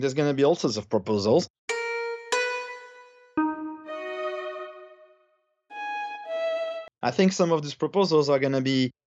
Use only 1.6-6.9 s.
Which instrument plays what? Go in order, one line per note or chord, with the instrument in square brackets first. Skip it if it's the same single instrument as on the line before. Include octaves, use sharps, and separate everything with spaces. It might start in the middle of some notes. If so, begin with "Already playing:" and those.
[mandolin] A#4
B4
[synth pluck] D#4
[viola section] F#4 D#5
[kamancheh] G#5
E5